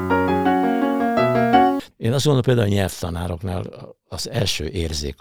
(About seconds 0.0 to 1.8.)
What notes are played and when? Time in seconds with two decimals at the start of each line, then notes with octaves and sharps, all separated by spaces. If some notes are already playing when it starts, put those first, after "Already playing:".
Already playing: F#2
0.10 C#4 A#4 A#5
0.28 F#3 G#4 G#5
0.45 C#4 F#4 F#5
0.63 A#3
0.82 C#4
1.00 A#3
1.17 B2 E5
1.35 A#3
1.53 C#4 F#4 F#5